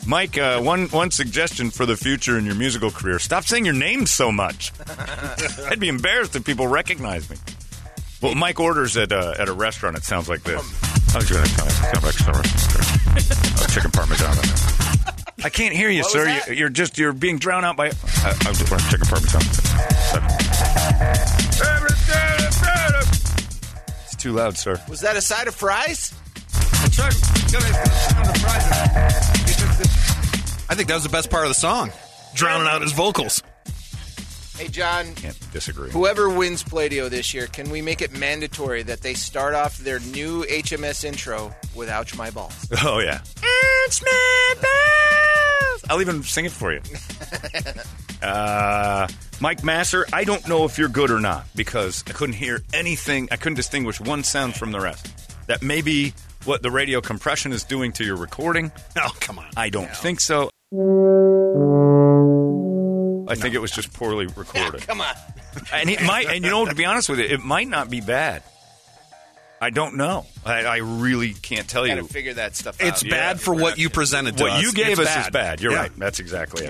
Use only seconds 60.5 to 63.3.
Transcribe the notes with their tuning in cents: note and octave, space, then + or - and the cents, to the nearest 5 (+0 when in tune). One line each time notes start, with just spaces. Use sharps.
G3 -35
D3 -45
F#3 +20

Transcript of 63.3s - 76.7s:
I think it was just poorly recorded. Come on. and it might, and you know, to be honest with you, it might not be bad. I don't know. I, I really can't tell you. Got to you. figure that stuff out. It's out. bad for what you presented to what us. you gave It's us is bad. You're Yeah. right. That's exactly it.